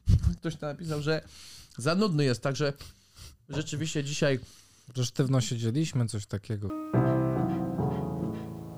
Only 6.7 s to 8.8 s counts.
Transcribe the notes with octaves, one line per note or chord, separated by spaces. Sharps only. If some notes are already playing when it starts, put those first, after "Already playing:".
Already playing: D#4 D#6
C2 C3 E3 C4 E4
G#1 F#2 E3 C4 F#5
E1 E2 C#3 F#3 A3
A1 A2 E3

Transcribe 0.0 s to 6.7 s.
Ktoś tam napisał, że za nudny jest, także rzeczywiście dzisiaj sztywno siedzieliśmy, coś takiego.